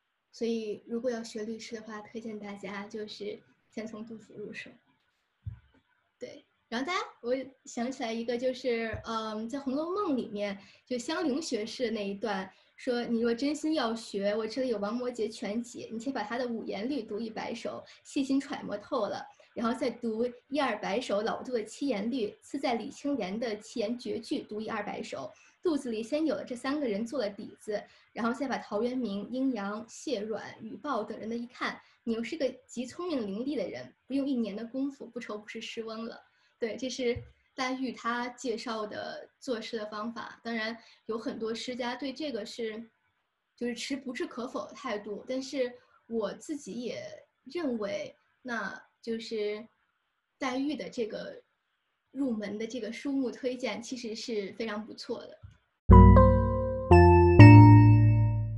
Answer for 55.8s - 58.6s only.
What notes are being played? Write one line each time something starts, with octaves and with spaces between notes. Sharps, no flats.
B1 G2 F#3 A#3 B5
C5
F2 F4 A5 E7
G#1 A2 D4 A#5 C#7 E7